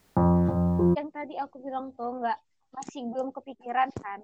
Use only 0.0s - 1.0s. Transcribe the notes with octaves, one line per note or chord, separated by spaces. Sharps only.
F2
F2
F3